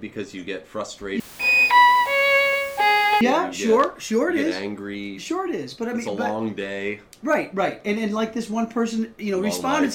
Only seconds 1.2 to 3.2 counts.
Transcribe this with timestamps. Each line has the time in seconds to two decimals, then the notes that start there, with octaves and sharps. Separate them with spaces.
1.41 D#7
1.73 B5
2.08 C#5
2.79 G#4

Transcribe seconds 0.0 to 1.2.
Because you get frustrated.